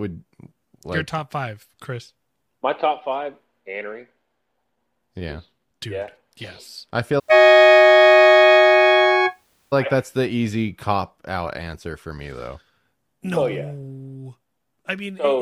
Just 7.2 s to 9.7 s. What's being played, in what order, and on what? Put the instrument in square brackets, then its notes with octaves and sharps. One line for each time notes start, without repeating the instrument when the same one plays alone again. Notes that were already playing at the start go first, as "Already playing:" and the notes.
[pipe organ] F#4 G#5 C#6 [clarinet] D#5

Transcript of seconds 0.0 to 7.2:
would like? Your top five, Chris. My top five, Anery. Yeah, Dude, Yeah. yes. I feel